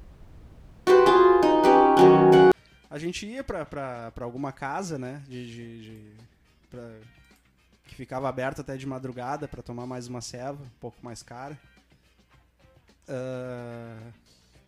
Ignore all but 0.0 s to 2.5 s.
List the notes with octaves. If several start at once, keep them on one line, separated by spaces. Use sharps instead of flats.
F#4 G4 B4 C5
F4 G#4
D#4
C#4 G4 B4
D#3 F#3 C#4
C#3 F#5